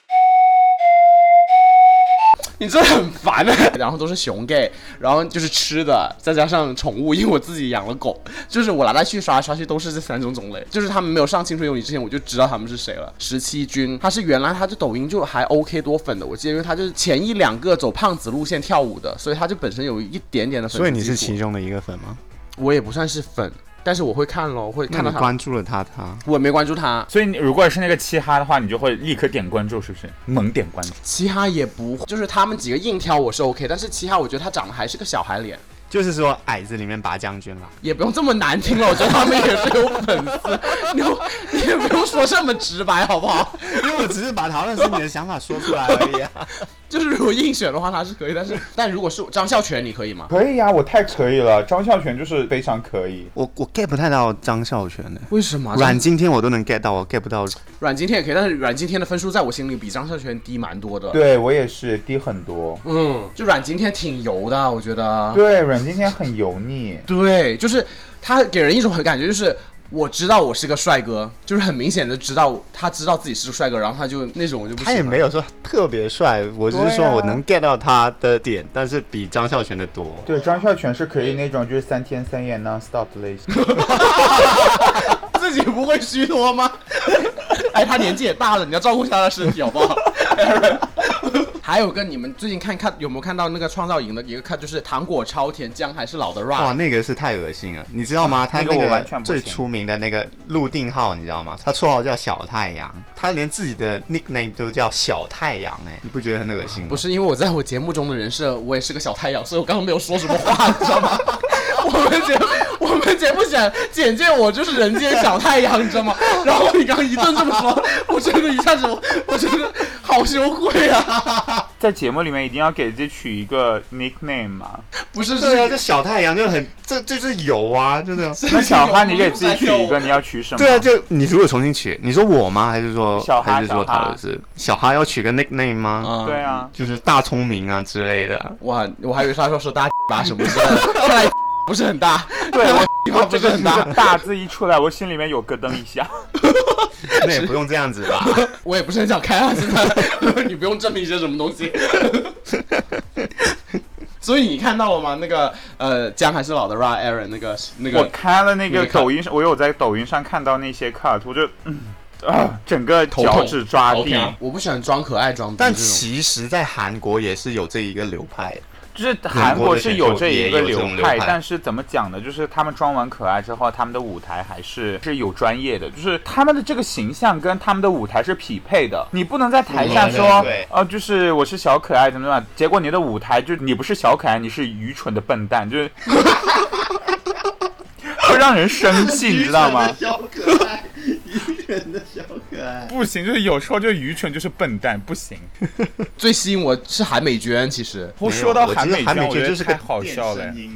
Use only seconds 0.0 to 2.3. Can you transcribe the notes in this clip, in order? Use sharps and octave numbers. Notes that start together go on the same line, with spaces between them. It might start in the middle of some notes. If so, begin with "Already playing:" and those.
F#5
F5
F#5
F#5
A5